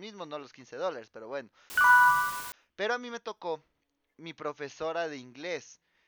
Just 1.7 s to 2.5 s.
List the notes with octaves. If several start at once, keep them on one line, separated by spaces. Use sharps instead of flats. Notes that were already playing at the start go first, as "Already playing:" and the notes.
B5 D6 F#6